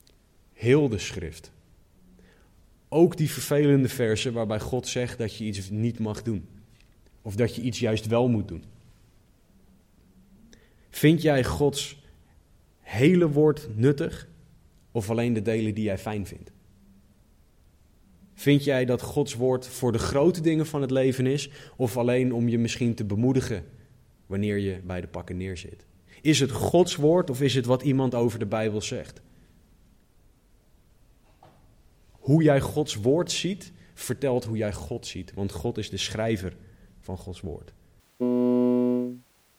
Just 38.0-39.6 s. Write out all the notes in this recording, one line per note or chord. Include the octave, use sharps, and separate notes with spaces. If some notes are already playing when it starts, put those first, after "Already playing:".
B2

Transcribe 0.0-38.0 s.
Heel de schrift. Ook die vervelende versen waarbij God zegt dat je iets niet mag doen. Of dat je iets juist wel moet doen. Vind jij Gods hele woord nuttig of alleen de delen die jij fijn vindt? Vind jij dat Gods woord voor de grote dingen van het leven is of alleen om je misschien te bemoedigen wanneer je bij de pakken neerzit? Is het Gods woord of is het wat iemand over de Bijbel zegt? Hoe jij Gods woord ziet, vertelt hoe jij God ziet, want God is de schrijver van Gods woord.